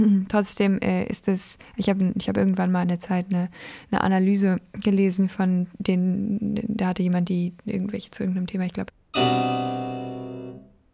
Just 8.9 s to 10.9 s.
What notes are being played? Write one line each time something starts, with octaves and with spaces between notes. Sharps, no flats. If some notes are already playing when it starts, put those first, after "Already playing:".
C2 B2 D4 D#6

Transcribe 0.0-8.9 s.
trotzdem äh, ist es, ich habe ich hab irgendwann mal in der Zeit eine, eine Analyse gelesen von den, da hatte jemand die irgendwelche zu irgendeinem Thema, ich glaube,